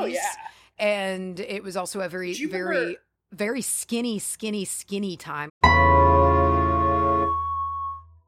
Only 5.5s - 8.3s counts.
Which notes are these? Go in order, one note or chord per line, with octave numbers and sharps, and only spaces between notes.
E2 A2 C#3 B3 F4 B5 C#6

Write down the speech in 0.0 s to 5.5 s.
Oh, yeah. And it was also a very, very, remember? very skinny, skinny, skinny time.